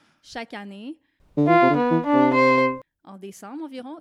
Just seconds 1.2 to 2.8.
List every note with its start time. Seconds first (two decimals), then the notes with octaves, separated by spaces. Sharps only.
1.37 D3
1.48 E3 F4
1.62 C3
1.70 D3
1.76 B3
1.91 E3
2.06 D4
2.13 C3
2.34 C5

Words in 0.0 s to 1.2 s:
chaque année,